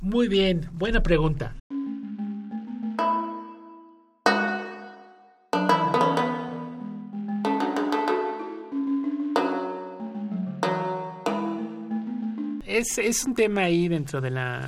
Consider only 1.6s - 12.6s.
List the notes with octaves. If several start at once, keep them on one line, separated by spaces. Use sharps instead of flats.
C#4
A3
G#3
G#3
A3
B3
A3
E4
G#3 F#4
F#3 D4
E3 E4
D3
B3
E3 C#4
B3
E3
G#3
G#3
G#3
A3 C#4
F#3 D4
G#3 D4
A3
A3 F#4
E4
C#4
C#4
D4
D4
F#3 C#4
A3
G#3
F#3
D3
E3 F#3
E3 G#3
A3
A3
B3
A3
D4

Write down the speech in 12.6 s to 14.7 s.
Es, es un tema ahí dentro del